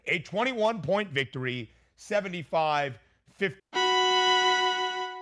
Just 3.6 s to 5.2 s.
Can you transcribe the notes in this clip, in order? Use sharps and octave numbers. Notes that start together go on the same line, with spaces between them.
F#4 B5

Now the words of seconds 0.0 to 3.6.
A 21 point victory, 75